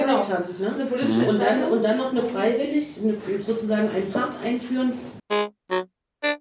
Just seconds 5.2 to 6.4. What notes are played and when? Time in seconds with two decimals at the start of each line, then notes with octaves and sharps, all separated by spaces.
5.31 G#3
5.71 F#3
6.23 D4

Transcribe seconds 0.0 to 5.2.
Genau. Ne? Das ist eine politische und dann, und dann noch eine freiwillig, sozusagen einen Part einführen,